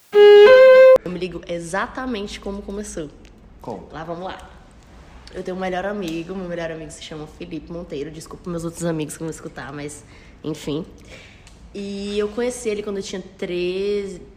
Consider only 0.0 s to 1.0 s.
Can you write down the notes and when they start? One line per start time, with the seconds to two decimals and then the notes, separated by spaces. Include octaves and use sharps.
0.15 G#4
0.46 C5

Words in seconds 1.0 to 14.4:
Eu me ligo exatamente como começou. Como? Lá, vamos lá. Eu tenho um melhor amigo, meu melhor amigo se chama Felipe Monteiro. Desculpa meus outros amigos que vão escutar, mas enfim. E eu conheci ele quando eu tinha 13,